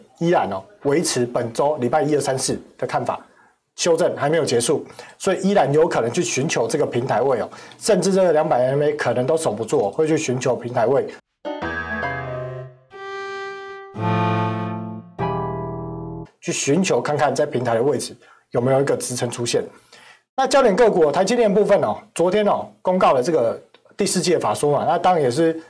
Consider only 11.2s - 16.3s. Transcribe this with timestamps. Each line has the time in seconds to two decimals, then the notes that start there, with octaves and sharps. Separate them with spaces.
11.45 D4 D#4 F#4 C#5 G5
11.62 E2 A#3 B3 E4 G6 G#6
11.90 A3
12.02 C3 C#4 F5 B5
12.25 F#4 C5 D#5
12.95 G4
13.97 A2 F3 A3
15.18 E1 G3 G4 E5 G#5 B5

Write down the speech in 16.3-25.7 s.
去寻求看看在平台的位置有没有一个支撑出现。那焦点个股台积电部分哦，昨天哦公告了这个第四季的法说嘛，那当然也是